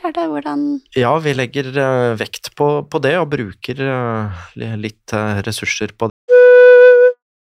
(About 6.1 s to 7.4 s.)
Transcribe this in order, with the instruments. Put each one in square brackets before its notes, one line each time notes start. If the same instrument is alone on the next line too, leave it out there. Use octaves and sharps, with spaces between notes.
[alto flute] B4